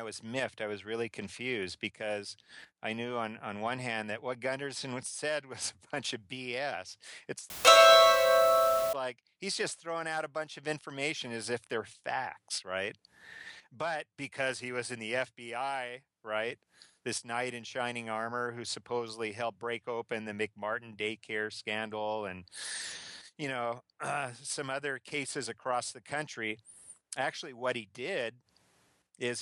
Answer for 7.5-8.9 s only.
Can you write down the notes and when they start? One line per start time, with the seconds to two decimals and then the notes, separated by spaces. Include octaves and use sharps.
7.65 C5 C#5 E5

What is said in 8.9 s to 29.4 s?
like he's just throwing out a bunch of information as if they're facts, right? But because he was in the FBI, right? This knight in shining armor who supposedly helped break open the McMartin daycare scandal and you know uh, some other cases across the country. Actually, what he did is